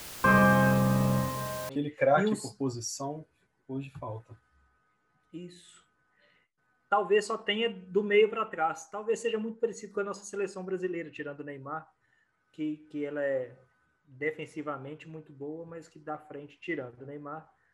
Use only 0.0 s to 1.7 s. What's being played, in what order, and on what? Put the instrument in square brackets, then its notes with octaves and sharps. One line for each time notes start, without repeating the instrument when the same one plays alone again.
[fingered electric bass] F1 C3 G3 [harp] A4 G#5 D6 [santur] C5 D#5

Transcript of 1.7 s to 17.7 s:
Aquele craque os... por posição, hoje falta. Isso. Talvez só tenha do meio para trás. Talvez seja muito parecido com a nossa seleção brasileira, tirando o Neymar, que, que ela é defensivamente muito boa, mas que da frente, tirando o Neymar,